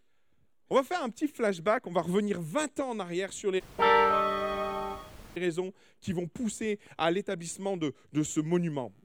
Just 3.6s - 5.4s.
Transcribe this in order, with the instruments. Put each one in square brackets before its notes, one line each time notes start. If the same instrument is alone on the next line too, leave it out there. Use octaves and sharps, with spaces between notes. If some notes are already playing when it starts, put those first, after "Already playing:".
[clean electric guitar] G3 D4 A4 [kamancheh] A#4 D5
[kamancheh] D#5 C#6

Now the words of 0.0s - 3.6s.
on va faire un petit flashback, on va revenir 20 ans en arrière sur les